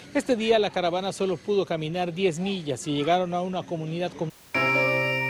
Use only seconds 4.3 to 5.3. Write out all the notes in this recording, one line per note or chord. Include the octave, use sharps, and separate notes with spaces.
C3 C#4 E4 G#5 A#5 D7
D5